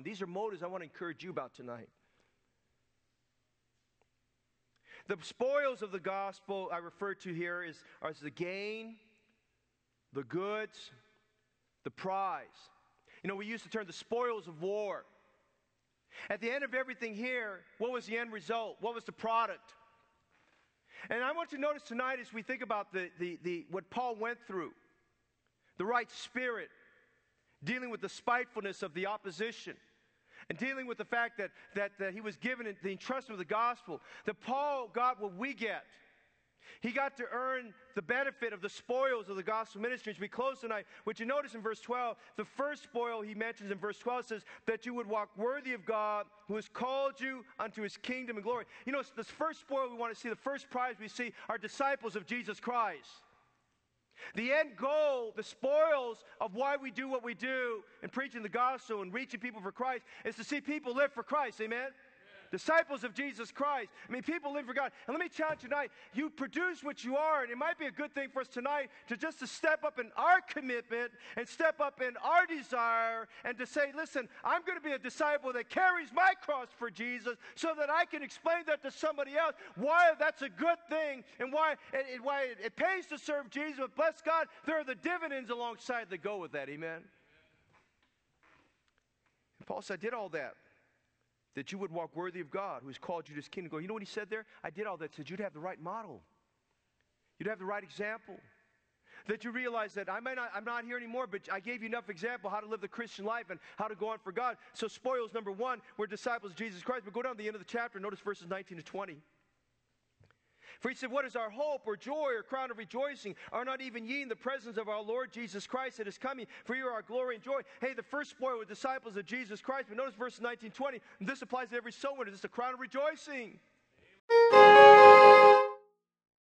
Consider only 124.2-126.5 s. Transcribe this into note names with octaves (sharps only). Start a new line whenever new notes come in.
A#4
G#4 C5
C#5
C5